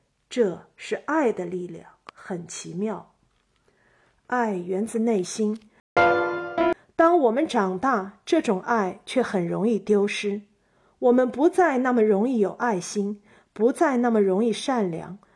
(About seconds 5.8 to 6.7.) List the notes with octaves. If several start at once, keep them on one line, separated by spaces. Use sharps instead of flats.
F4 B4 D5 F5 A5 C6
E4 F4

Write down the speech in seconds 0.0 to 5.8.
这是爱的力量。很奇妙，爱源自内心。